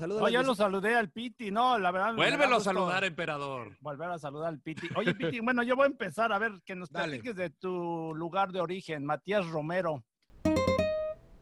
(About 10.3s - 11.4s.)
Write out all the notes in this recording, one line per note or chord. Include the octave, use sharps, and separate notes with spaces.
D#4
C5
C5
D#5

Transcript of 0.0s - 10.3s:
Saluda. No, ya lo saludé al Piti, no, la verdad. Vuélvelo a saludar, emperador. Volver a saludar al Piti. Oye, Piti, bueno, yo voy a empezar a ver que nos Dale. platiques de tu lugar de origen, Matías Romero.